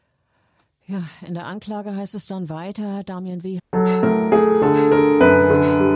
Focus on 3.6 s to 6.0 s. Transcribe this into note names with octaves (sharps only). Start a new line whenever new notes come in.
F#3 A4
A2 A#4
A3 G#4
D3 A4
D3 A#4
F#2 B4
D3
G3